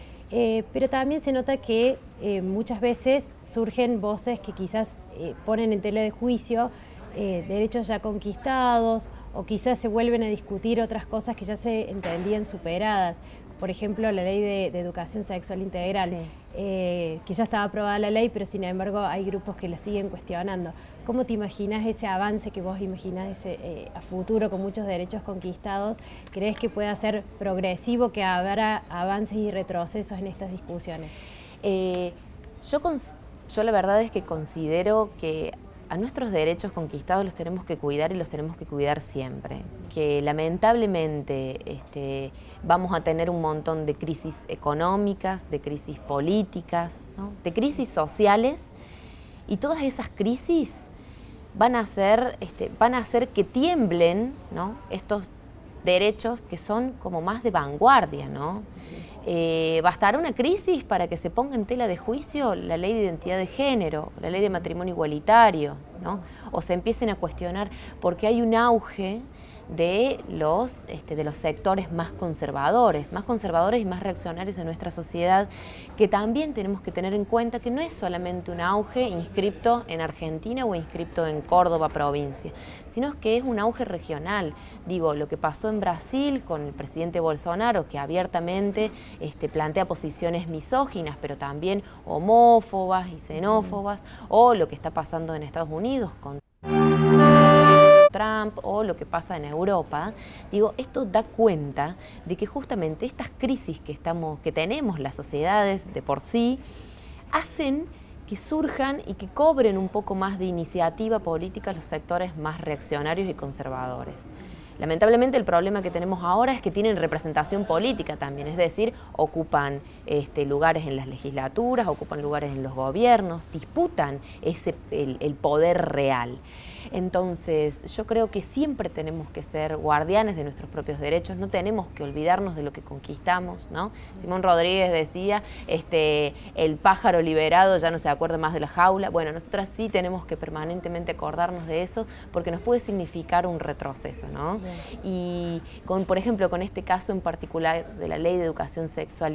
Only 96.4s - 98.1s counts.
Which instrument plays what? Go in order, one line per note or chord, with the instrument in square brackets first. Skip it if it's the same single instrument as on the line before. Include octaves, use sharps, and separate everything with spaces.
[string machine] D#2 G4
[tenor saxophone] D4
[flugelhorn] D5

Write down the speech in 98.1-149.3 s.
Trump, o lo que pasa en Europa. Digo, esto da cuenta de que justamente estas crisis que, estamos, que tenemos las sociedades de por sí hacen que surjan y que cobren un poco más de iniciativa política los sectores más reaccionarios y conservadores. Lamentablemente el problema que tenemos ahora es que tienen representación política también, es decir, ocupan este, lugares en las legislaturas, ocupan lugares en los gobiernos, disputan ese, el poder real. Entonces, yo creo que siempre tenemos que ser guardianes de nuestros propios derechos, no tenemos que olvidarnos de lo que conquistamos, ¿no? Simón Rodríguez decía, este, el pájaro liberado ya no se acuerda más de la jaula. Bueno, nosotras sí tenemos que permanentemente acordarnos de eso porque nos puede significar un retroceso, ¿no? Y con, por ejemplo, con este caso en particular de la Ley de Educación Sexual